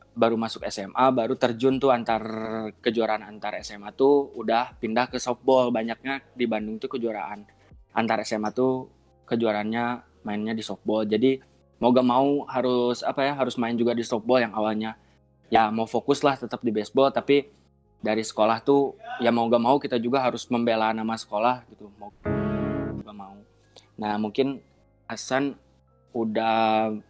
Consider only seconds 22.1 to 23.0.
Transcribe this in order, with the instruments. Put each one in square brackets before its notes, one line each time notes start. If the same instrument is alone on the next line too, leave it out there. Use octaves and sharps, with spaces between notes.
[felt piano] C#2 G#2 E3 [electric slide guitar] G#3 A3 [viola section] C#4 E4 F#4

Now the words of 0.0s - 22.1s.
baru masuk SMA baru terjun tuh antar kejuaraan antar SMA tuh udah pindah ke softball banyaknya di Bandung tuh kejuaraan antar SMA tuh kejuaraannya mainnya di softball. Jadi mau gak mau harus apa ya harus main juga di softball yang awalnya. Ya mau fokus lah tetap di baseball tapi dari sekolah tuh ya mau gak mau kita juga harus membela nama sekolah gitu mau